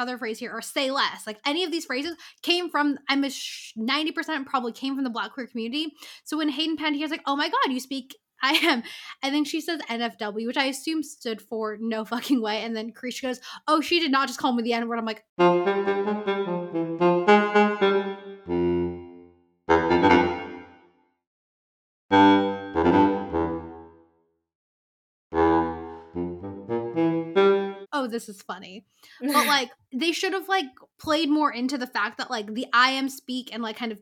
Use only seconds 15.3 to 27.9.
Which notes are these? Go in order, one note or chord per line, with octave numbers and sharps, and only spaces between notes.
F3
G3
G3
G#3
G3
F3
E3
F3
G#3
G#3
G3
F2
E2
F2
G2
F2
G2
E2
F2
G2
E2
E2
F2
G2
A#2
E3
G3